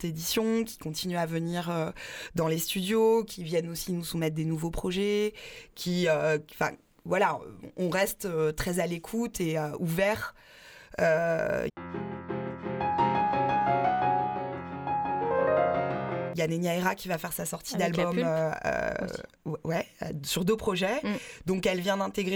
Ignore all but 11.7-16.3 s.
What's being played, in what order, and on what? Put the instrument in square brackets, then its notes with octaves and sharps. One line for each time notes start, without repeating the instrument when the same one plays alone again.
[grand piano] F2
C3 F3 G#3
F2
C3 F3 G#3
F2
C3 F3 G#3
[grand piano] F2 [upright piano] G#5
[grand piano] C3 F3 G#3 [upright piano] A#5
[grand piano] C2 [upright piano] G#5
[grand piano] C3 F#3 C#4 [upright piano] G#5
[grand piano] C2 [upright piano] G#5
[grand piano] C3 F#3 C#4 [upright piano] F5
[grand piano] C2 [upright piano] F#5
[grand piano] C3 F#3 C#4 [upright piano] G#5
[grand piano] C2
C3 F#3 C#4
F2
C#3 F#3
[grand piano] F2 [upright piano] G#5
[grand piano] C#3 F#3 [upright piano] G#5
[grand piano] F2 [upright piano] A#4
[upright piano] C5
[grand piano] C#3 F#3 [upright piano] C#5
[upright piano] D#5
[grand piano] F2 [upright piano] F5
[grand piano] C#3 F#3 [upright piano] F5
[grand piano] C2
C3 F3